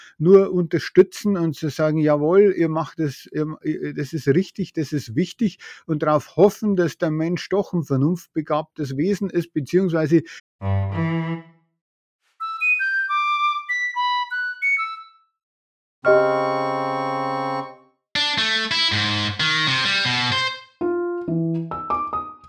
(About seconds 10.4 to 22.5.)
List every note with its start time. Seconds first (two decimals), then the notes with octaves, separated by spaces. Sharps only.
10.62 G2
10.93 E3
12.40 E6
12.61 D#7
12.79 G6
13.09 D6
13.69 B6
13.95 B5
14.31 F#6
14.62 C#7
14.78 E6
16.05 C#3 C4 G4 D#5 C#6 F6
18.16 D4
18.38 A3
18.71 E4
18.92 G#2
19.40 D#3
19.67 C3
19.85 G3
20.05 B2
20.32 C5
20.81 F4
21.28 E3
21.71 E6
21.90 D6
22.13 D#6